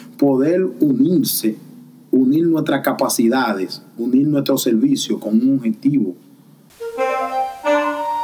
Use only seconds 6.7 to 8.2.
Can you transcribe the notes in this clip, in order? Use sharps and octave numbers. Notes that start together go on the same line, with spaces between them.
A#4
C4 A#4
D5
F5
G5
D4 A#5
C6
A#5
A#5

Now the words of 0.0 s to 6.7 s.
poder unirse, unir nuestras capacidades, unir nuestro servicio con un objetivo